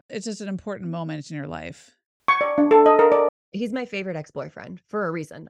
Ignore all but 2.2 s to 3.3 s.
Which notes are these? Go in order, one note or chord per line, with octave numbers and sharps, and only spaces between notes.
C#6
D5
D4
A4
D#5
A#4
D5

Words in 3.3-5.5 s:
he's my favorite ex-boyfriend for a reason.